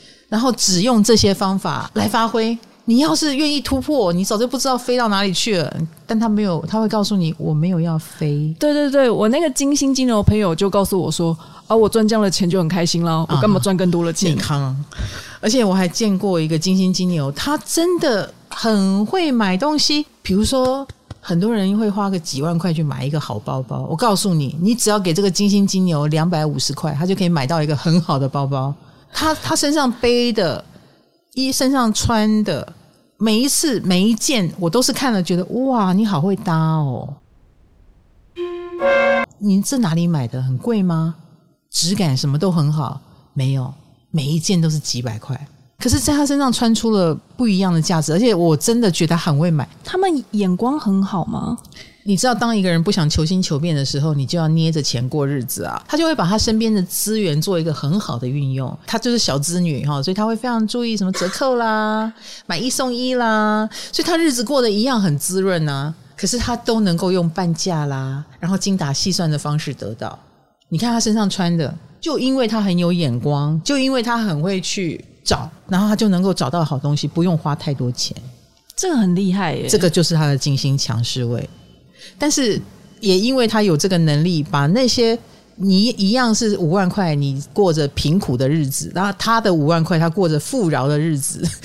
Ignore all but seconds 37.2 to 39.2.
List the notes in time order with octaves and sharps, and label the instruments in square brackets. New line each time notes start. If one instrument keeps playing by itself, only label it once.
[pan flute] F4
[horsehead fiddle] A#3 C5 [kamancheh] C#5 [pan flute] F#5